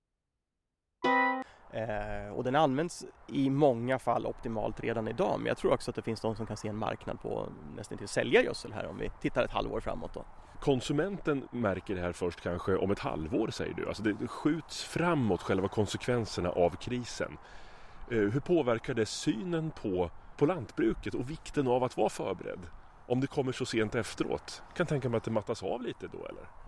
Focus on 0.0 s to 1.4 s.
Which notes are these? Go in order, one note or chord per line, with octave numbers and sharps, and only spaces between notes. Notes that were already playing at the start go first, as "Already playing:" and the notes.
C4 B4 D#5 B5